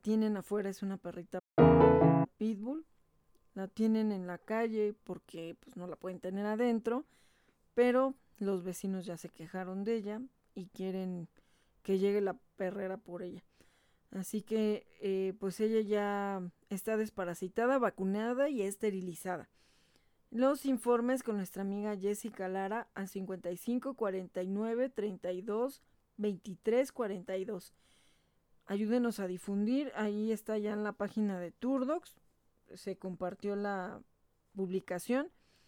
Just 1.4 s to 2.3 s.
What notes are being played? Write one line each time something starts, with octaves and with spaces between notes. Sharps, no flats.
E2 C#3 E3 G#4 A#4
A4 B4
C#3 E3